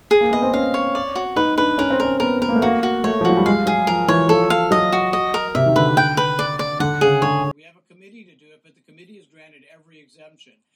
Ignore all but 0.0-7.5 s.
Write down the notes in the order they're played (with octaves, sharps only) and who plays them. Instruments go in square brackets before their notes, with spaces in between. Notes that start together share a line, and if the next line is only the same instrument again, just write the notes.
[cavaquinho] G#4
[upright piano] A#3
[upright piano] B3 [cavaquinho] D#5
[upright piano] C4
[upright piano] C#4 [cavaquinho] F5
[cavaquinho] C#5
D5
F#4
[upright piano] D#4 [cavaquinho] B4
[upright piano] D4 [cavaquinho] B4
[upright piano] C#4 [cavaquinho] A#4
[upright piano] C4
[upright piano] C#4 [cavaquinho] A#4
[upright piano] B3 [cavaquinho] A#4
[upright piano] B3 [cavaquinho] A#4
[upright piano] A#3
A3
[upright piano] A#3 [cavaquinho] F#4
[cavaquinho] F#4
[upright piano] A3 [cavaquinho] C#5
[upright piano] F3
[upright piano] F#3 [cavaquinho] F#4
[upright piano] G3
[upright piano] G#3 [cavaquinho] F5
[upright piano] F#3 [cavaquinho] G#4
[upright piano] F3 [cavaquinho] A#4
[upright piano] E3 [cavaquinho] C#5
[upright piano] F3 [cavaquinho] A4
[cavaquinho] F5
[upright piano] F#3 [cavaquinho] D#5
[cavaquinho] F#4
D#5
A#4
[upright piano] C3 [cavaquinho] E5
[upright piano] D#3
[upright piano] D3 [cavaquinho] B4
[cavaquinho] G5
B4
D5
D5
[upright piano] D3 [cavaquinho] F#5
[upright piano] C#3 [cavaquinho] G#4
[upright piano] D3 [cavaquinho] C#5